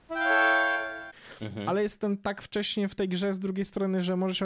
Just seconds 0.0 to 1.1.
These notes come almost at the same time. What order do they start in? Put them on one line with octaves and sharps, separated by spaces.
E4 G5 F5 C#5 A4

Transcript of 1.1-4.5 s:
Mhm. Ale jestem tak wcześnie w tej grze z drugiej strony, że może się